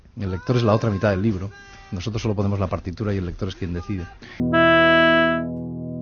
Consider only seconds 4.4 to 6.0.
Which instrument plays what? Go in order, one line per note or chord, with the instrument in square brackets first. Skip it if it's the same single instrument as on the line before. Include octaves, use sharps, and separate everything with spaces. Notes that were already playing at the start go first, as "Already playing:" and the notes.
Already playing: [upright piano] E2 B2 B3 F#4
[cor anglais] E4